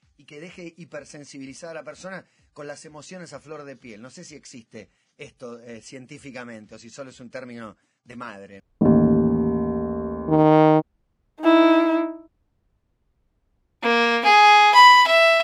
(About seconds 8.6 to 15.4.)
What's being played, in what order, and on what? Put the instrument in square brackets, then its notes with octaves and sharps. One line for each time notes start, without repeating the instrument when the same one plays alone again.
[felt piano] A1 D#2
[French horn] D#3
[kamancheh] D#4 E4
[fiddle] A#3
G#4
B5
E5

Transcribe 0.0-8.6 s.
y que deje hipersensibilizada a la persona con las emociones a flor de piel. No sé si existe esto eh, científicamente o si solo es un término de madre,